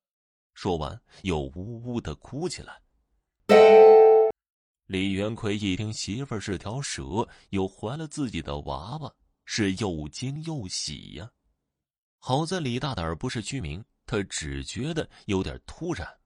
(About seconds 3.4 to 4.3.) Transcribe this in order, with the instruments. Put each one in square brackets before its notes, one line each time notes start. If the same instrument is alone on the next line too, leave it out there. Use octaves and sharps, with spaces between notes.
[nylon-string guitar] A4 C5 D#5 E5 F#5 G5